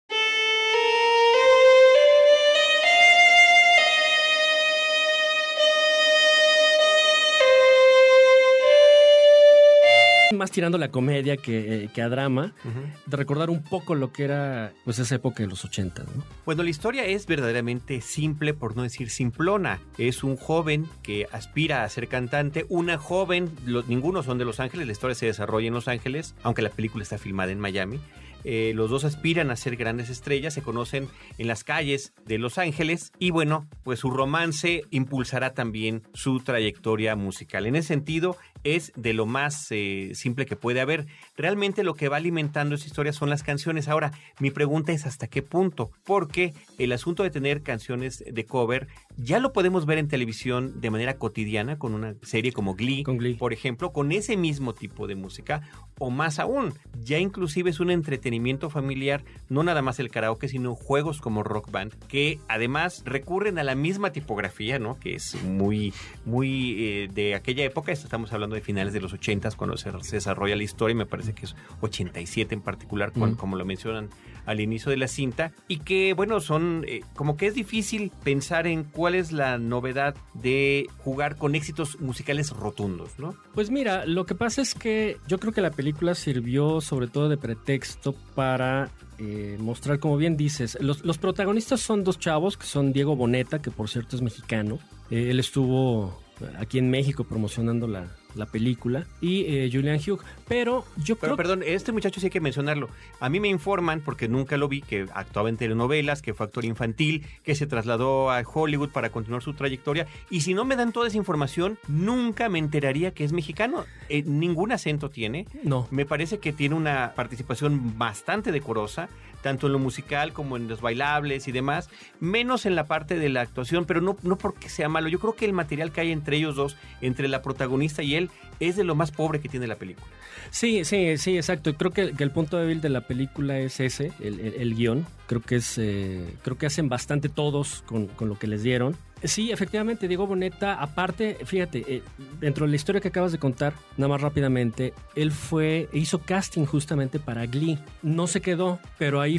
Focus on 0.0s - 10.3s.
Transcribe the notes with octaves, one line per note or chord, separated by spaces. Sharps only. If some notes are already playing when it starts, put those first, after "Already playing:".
A4
A#4
C5
D5
D5
D#5
F5
D#5
D#5
D#5
C5
D5
F5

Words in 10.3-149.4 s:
más tirando la comedia que, eh, que a drama, uh -huh. de recordar un poco lo que era pues esa época de los 80, ¿no? Bueno, la historia es verdaderamente simple, por no decir simplona. Es un joven que aspira a ser cantante, una joven, lo, ninguno son de Los Ángeles, la historia se desarrolla en Los Ángeles, aunque la película está filmada en Miami. Eh, los dos aspiran a ser grandes estrellas, se conocen en las calles de Los Ángeles y bueno, pues su romance impulsará también su trayectoria musical. En ese sentido, es de lo más eh, simple que puede haber. Realmente lo que va alimentando esa historia son las canciones. Ahora, mi pregunta es hasta qué punto, porque el asunto de tener canciones de cover ya lo podemos ver en televisión de manera cotidiana con una serie como Glee, con Glee. por ejemplo, con ese mismo tipo de música o más aún, ya inclusive es un entretenimiento familiar, no nada más el karaoke, sino juegos como Rock Band, que además recurren a la misma tipografía, ¿no? Que es muy, muy eh, de aquella época, estamos hablando de finales de los 80 cuando se, se, desarrolla la historia, me parece que es 87 en particular, cuando, como lo mencionan al inicio de la cinta, y que, bueno, son eh, como que es difícil pensar en cuál es la novedad de jugar con éxitos musicales rotundos, ¿no? Pues mira, lo que pasa es que yo creo que la película sirvió sobre todo de pretexto para eh, mostrar, como bien dices, los, protagonistas son dos chavos, que son Diego Boneta, que por cierto es mexicano. Eh, él estuvo aquí en México promocionando la, la película, y eh, Julian Hugh. Pero yo Pero creo... perdón, este muchacho sí hay que mencionarlo. A mí me informan, porque nunca lo vi, que actuaba en telenovelas, que fue actor infantil, que se trasladó a Hollywood para continuar su trayectoria. Y si no me dan toda esa información, nunca me enteraría que es mexicano. Eh, ningún acento tiene. No. Me parece que tiene una participación bastante decorosa, tanto en lo musical como en los bailables y demás. Menos en la parte de la actuación, pero no, no porque sea malo. Yo creo que el material que hay entre ellos dos, entre la protagonista y él, es de lo más pobre que tiene la película. Sí, sí, sí, exacto. Creo que, que el punto débil de la película es ese, el, el, guion. Creo que es, eh, creo que hacen bastante todos con, lo que les dieron. Sí, efectivamente, Diego Boneta, aparte, fíjate, eh, dentro de la historia que acabas de contar, nada más rápidamente, él fue, hizo casting justamente para Glee. No se quedó, pero ahí